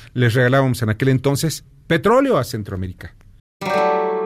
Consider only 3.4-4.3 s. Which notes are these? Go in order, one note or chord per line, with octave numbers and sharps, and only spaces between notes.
F#3 G3 A3 E4 G4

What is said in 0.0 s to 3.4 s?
Les regalábamos en aquel entonces petróleo a Centroamérica.